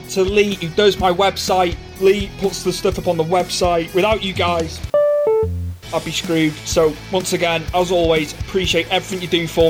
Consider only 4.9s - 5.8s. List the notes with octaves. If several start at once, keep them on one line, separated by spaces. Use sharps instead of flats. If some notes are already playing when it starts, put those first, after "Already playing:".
D5
A4
F2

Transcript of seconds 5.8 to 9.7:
I'd be screwed. So, once again, as always, appreciate everything you do for